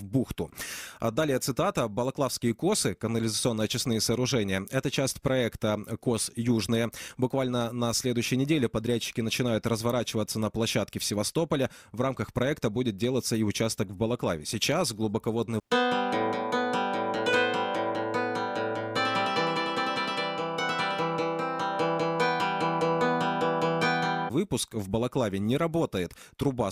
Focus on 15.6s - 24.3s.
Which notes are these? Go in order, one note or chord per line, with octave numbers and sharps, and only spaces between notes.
B3 C5
G3
A2
A2
B3
G3
A2
A2
B4
B3 C5
G3
A2
A2
B3
G3
A2
A2
C4 D5
E5
G3 D5
E5
E3 D5
E5
E3 D5
E5
C4 D5
E5
G3 D5
E5
E3 D5
E3
C4 F#5
E5
G3 D5
E5
E3
E3
C4
G3
E3
E3
B3 G5
G3
E3
E3
B3
G3
E3
E3
B3 G5
G3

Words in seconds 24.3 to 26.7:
выпуск в Балаклаве не работает. Труба